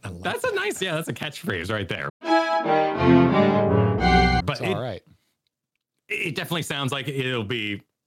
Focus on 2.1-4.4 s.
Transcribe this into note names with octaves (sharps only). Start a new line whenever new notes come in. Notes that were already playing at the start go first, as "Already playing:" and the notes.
E4 G#5
D#3 G3
E2 C3 F3 A3
A2 D3 G3 G#3
F#2 A2 C#3 E3
B1 F2 G4 F#5 G5 C7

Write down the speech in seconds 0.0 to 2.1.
I like That's a nice, yeah, that's a catchphrase right there.